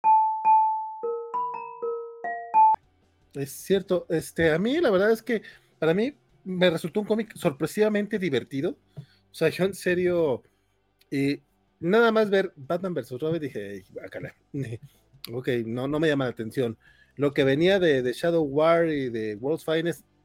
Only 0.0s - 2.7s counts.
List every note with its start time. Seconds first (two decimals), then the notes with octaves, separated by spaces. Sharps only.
0.04 A5
0.45 A5
1.03 A#4
1.34 B5
1.54 A#5
1.82 A#4
2.24 F5
2.54 A5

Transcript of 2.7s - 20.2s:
Es cierto, este, a mí la verdad es que para mí me resultó un cómic sorpresivamente divertido. O sea, yo en serio, y nada más ver Batman vs. Robin dije, bacala. Ok, no, no me llama la atención. Lo que venía de, Shadow War y de World's Finest,